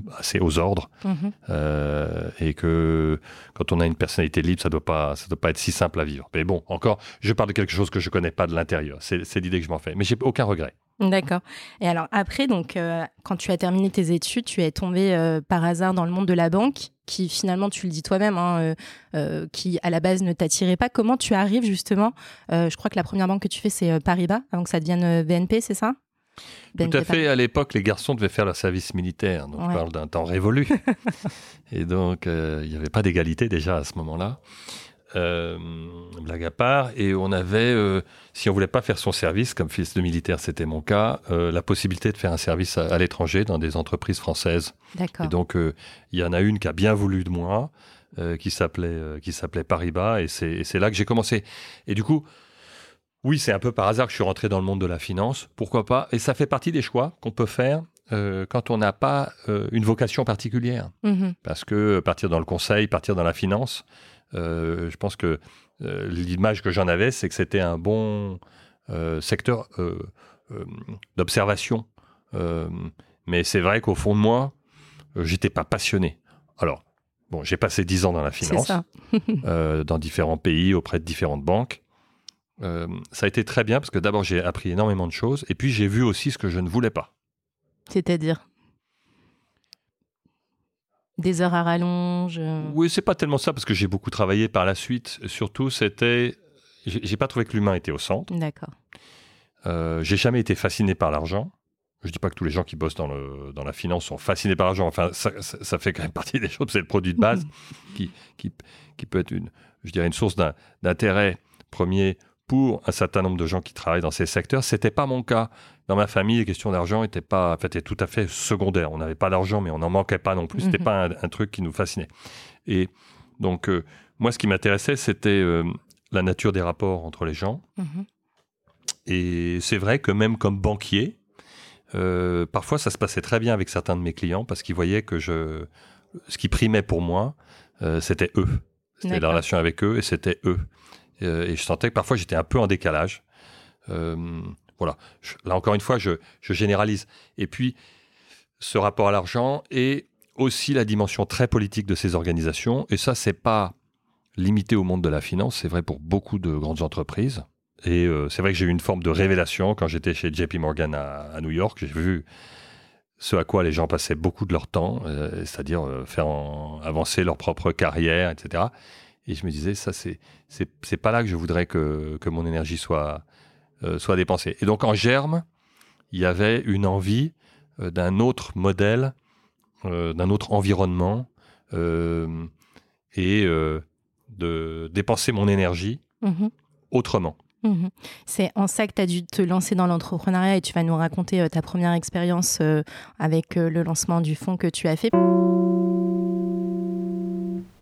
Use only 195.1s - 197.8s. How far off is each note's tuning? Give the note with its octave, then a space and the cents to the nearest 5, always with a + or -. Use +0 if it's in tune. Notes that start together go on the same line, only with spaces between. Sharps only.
F#3 +0 F4 -40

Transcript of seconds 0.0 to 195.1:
assez aux ordres Mhm. euh, et que quand on a une personnalité libre, ça doit pas ça doit pas être si simple à vivre. Mais bon, encore, je parle de quelque chose que je connais pas de l'intérieur. C'est c'est l'idée que je m'en fais, mais j'ai aucun regret. D'accord. Et alors après, donc, euh, quand tu as terminé tes études, tu es tombé euh, par hasard dans le monde de la banque, qui finalement, tu le dis toi-même, hein, euh, qui à la base ne t'attirait pas. Comment tu arrives justement Je crois que la première banque que tu fais, c'est Paribas, avant que ça devienne BNP, c'est ça? Tout BNP à fait. À l'époque, les garçons devaient faire leur service militaire. Donc, Ouais. je parle d'un temps révolu. et donc, il n'y avait pas d'égalité déjà à ce moment-là. Euh, blague à part. Et on avait, euh, si on voulait pas faire son service, comme fils de militaire, c'était mon cas, euh, la possibilité de faire un service à, à l'étranger dans des entreprises françaises. D'accord. Et donc, euh, il y en a une qui a bien voulu de moi, qui s'appelait qui s'appelait Paribas, et c'est et c'est là que j'ai commencé. Et du coup, oui, c'est un peu par hasard que je suis rentré dans le monde de la finance. Pourquoi pas Et ça fait partie des choix qu'on peut faire euh, quand on n'a pas euh, une vocation particulière. Mhm. Parce que partir dans le conseil, partir dans la finance, je pense que euh, l'image que j'en avais, c'est que c'était un bon euh, secteur euh, euh, d'observation. Euh, mais c'est vrai qu'au fond de moi, euh, j'étais pas passionné. Alors, bon, j'ai passé dix ans dans la finance, euh, dans différents pays, auprès de différentes banques. Euh, ça a été très bien parce que d'abord j'ai appris énormément de choses et puis j'ai vu aussi ce que je ne voulais pas. C'est-à-dire? Des heures à rallonge. euh, Oui, c'est pas tellement ça parce que j'ai beaucoup travaillé par la suite. Surtout, c'était, j'ai pas trouvé que l'humain était au centre. D'accord. Euh, j'ai jamais été fasciné par l'argent. Je dis pas que tous les gens qui bossent dans le dans la finance sont fascinés par l'argent. Enfin, ça, ça, ça fait quand même partie des choses. C'est le produit de base qui qui qui peut être une, je dirais une source d'intérêt premier pour un certain nombre de gens qui travaillent dans ces secteurs. C'était pas mon cas. Dans ma famille, les questions d'argent étaient pas, en fait, étaient tout à fait secondaires. On n'avait pas d'argent, mais on n'en manquait pas non plus. C'était Mhm. pas un, un truc qui nous fascinait. Et donc, euh, moi, ce qui m'intéressait, c'était euh, la nature des rapports entre les gens. Mhm. Et c'est vrai que même comme banquier, euh, parfois ça se passait très bien avec certains de mes clients parce qu'ils voyaient que je, ce qui primait pour moi, c'était eux. C'était la relation avec eux et c'était eux. Euh, et je sentais que parfois j'étais un peu en décalage. Euh, voilà. Là encore une fois, je, généralise. Et puis, ce rapport à l'argent et aussi la dimension très politique de ces organisations. Et ça, c'est pas limité au monde de la finance, c'est vrai pour beaucoup de grandes entreprises. Et euh, c'est vrai que j'ai eu une forme de révélation quand j'étais chez JP Morgan à, New York. J'ai vu ce à quoi les gens passaient beaucoup de leur temps, c'est-à-dire faire avancer leur propre carrière, etc. Et je me disais, ça, c'est c'est c'est pas là que je voudrais que que mon énergie soit euh, soit dépensée. Et donc en germe, il y avait une envie euh, d'un autre modèle, euh, d'un autre environnement, et de dépenser mon énergie Mhm. autrement. Mhm. C'est en ça que tu as dû te lancer dans l'entrepreneuriat et tu vas nous raconter euh, ta première expérience euh, avec euh, le lancement du fonds que tu as fait.